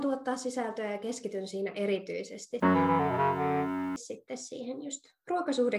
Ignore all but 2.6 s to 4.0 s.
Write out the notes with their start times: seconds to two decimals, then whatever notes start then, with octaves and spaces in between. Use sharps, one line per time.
2.62 F#2 F#3
2.74 E3
2.87 E3
2.99 D3
3.10 B2
3.18 C#3
3.36 D3